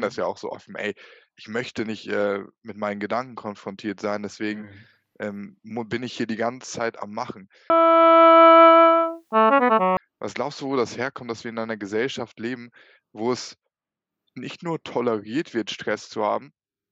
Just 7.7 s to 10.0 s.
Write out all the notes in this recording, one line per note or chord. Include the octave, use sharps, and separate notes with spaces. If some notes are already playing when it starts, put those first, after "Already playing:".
Already playing: E4
A3
C#4
B3
A3
F#3